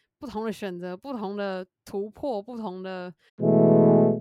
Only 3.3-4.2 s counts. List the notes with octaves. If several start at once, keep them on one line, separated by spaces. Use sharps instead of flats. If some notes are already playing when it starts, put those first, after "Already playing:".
B2 E3 G#3 A3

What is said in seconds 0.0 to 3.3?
不同的选择、不同的突破、不同的